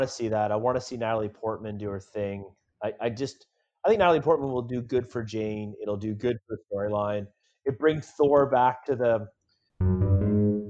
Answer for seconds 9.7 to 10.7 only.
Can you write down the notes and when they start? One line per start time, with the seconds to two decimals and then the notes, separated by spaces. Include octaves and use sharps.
9.80 F#2
10.01 G2
10.21 G#2